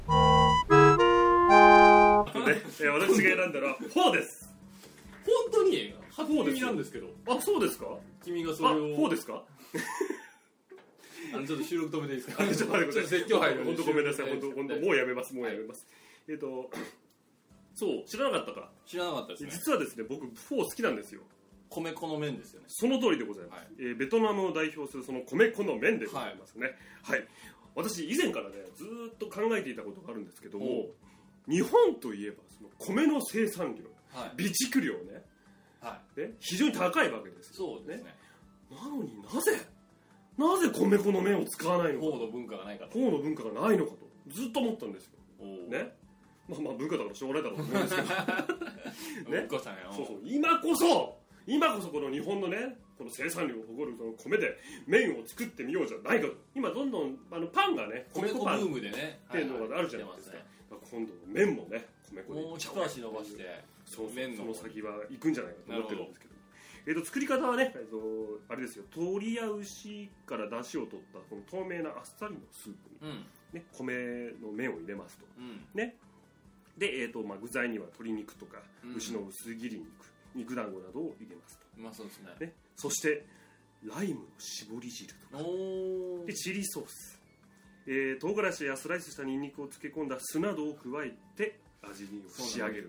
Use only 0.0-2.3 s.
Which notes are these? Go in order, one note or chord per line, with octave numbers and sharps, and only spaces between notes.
D2 D#3 B5
D3 E4 G#4 E6
F4 A#4
G#3 G5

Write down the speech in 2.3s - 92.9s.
ーっとね、えー私が選んだのはフォーです。本当に？初耳なんですけど。あそうですか？君がそあれを。フォーですか？あのちょっと収録止めていいですか？ちょっと待ってください。説教入る本当ごめんなさい。本当本当もうやめます。もうはいやめます。えっと、そう、知らなかったか。知らなかったですね。実はですね、僕、フォー好きなんですよ。米粉の麺ですよね。その通りでございます。はい。えーベトナムを代表するその米粉の麺でございますね。はい。私、以前からね、ずーっと考えていたことがあるんですけども、日本といえば、その米の生産量、はい。備蓄量ね、はね非常に高いわけですいそうですね。なのになぜ、なぜ米粉の麺を使わないのか。の文化がないかと。の文化がないのかと、ずっと思ったんですよ。ね。まあまあ文化だからしょうがないだろうと思うんですけど。ね。そうそう。今こそ今こそこの日本のねこの生産量を誇るその米で麺を作ってみようじゃないかと。今どんどんあのパンがね米粉ブパンっームでね。ていうのがあるじゃないですか、はだから今度麺もね米粉で。もう一足伸ばして。そうの。先は行くんじゃないかと思ってるんですけど。えー、と作り方はね、えー、とあれですよ。鶏や牛から出汁を取ったこの透明なあっさりのスープに、うん。ね、米の麺を入れますと。うん。ね。で、えーとまあ、具材には鶏肉とか、うん。牛の薄切り肉肉団子などを入れますと、うまそうですね。ね、そしてライムの絞り汁とか。おでチリソース、えー、唐辛子やスライスしたニンニクを漬け込んだ酢などを加えて味に仕上げる。